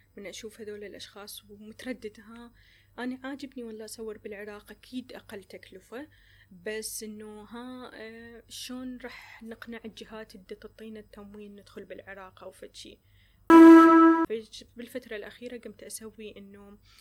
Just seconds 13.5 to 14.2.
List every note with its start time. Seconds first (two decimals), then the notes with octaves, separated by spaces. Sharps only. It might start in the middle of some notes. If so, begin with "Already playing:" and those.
Already playing: E4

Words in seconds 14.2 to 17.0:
بالفترة الأخيرة قمت أسوي إنه